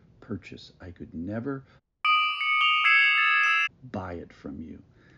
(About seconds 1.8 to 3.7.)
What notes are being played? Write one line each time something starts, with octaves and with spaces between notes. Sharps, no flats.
D6 D#6 D7 F#7
C#7
D6 F7 G7
E6 G#6 C7 C#7 E7
A6
E6 E7